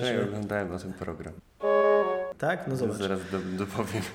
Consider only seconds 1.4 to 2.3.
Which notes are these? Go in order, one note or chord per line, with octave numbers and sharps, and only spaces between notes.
G#3 C#5
G#3
F#3